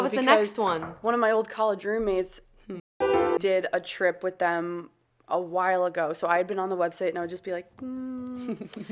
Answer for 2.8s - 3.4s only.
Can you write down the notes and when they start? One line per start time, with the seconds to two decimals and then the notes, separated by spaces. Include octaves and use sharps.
3.00 G4 B4
3.13 F4 A4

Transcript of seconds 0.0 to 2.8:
That was the next one. One of my old college roommates Hmm.